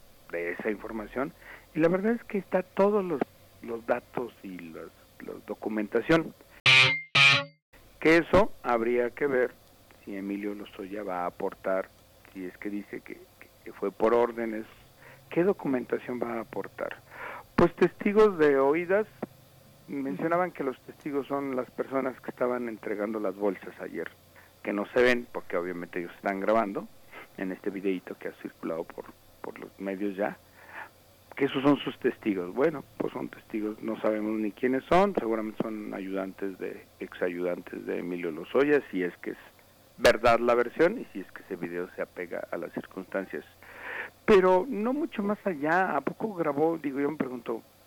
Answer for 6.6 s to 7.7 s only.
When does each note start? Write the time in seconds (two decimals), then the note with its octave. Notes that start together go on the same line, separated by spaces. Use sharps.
6.66 C3
7.16 C#3